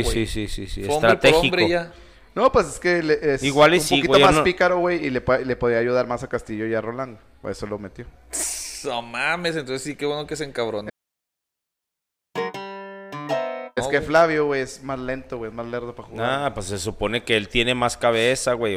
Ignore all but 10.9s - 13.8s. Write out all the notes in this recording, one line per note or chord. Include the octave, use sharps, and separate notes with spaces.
F#3 G#3 A#4
G3
D3
B3 C5 D#5 E5 G#5 A#5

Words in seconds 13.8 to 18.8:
es que. Flavio, güey, es más lento, güey, es más lerdo para jugar. Ah, pues se supone que él tiene más cabeza, güey.